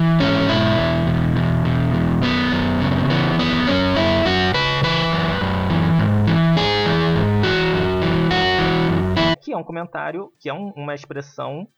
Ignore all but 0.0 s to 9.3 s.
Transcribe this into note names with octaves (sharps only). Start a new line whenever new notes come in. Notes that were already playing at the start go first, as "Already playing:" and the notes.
Already playing: E3
G#2 C#4
B2 E4
E2
B2
E2
B2
E2
F#2 B3
F#2
C#3
E3 B3
F#2 B3
F#2 C#4
F#2 E4
F#2 F#4
C#3 B4
E3 B4
F#2
F#2
E3
G#2
E3
G#2 G#4
E3
G#2
E3 F#4
F#2
E3
F#2 F#4
E3
F#2
E3 E4